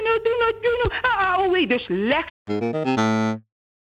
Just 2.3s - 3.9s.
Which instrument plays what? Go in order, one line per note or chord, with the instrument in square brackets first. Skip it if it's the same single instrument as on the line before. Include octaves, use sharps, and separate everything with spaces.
[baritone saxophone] G#2
A#2
D#3
C3
A2